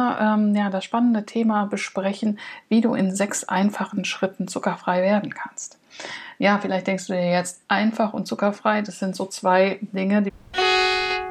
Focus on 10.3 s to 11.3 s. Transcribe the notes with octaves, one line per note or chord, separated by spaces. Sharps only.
F#4 G#4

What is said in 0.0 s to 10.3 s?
ähm, ja, das spannende Thema besprechen, wie du in sechs einfachen Schritten zuckerfrei werden kannst. Ja, vielleicht denkst du dir jetzt einfach und zuckerfrei, das sind so zwei Dinge, die